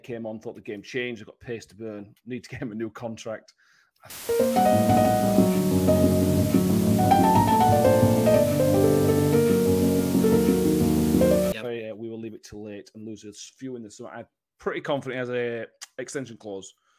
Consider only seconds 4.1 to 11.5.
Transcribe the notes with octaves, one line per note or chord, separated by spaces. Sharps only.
A#4
A#3 C5
G3 F#5
D#5
A2
A#1 F#5
D#5
A#3 F#5
G3
F#3
D3
F#2
F#1 D#5
F#3
D3
A1
F#3
A2
A1
F#5
A1
G5
F#3 A5
A#1 A#5
A5
A3
F#5
A#2 D5
A#1 C5
A#1
A3
D#5
G1 D5
D3
C5
G2
G4
G1 A4
G1
A4
D3
A#3 A#4
F#3
F#2
F#1
A#3
F#3
A4
D#2 A#4
F#3
D#3
D#2
D#2
F#3
C5
D5